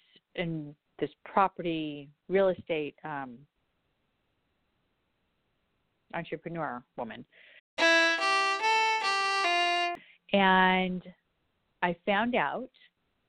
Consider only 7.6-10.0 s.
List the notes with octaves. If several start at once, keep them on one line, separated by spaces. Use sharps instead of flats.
E4
G4
A4
G4
F4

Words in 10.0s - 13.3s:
and I found out